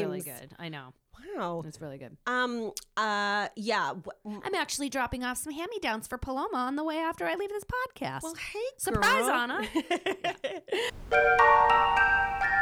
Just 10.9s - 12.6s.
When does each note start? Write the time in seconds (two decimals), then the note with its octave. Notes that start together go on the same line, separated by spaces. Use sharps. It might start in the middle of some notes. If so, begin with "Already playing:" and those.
11.12 A#4 D5 F#5 F6 G6 D7
11.39 A5 A#5 C#6 D6 F#6 A#6
11.70 G5 E6 A#6 E7 F7
11.96 G5 G6 E7
12.41 G5 F6 A6 A#6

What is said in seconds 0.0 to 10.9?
Really good. I know. Wow. It's really good. Um. Uh. Yeah. I'm actually dropping off some hand me downs for Paloma on the way after I leave this podcast. Well, hey, Surprise, girl. Anna.